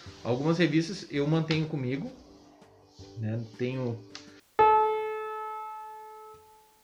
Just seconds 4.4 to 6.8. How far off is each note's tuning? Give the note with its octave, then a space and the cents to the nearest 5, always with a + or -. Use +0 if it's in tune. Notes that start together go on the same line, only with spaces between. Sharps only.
A4 -30